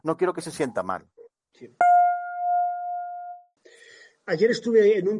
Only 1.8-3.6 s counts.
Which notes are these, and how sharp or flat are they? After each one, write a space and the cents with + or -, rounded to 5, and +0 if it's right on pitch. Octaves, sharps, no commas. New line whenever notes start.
F5 +25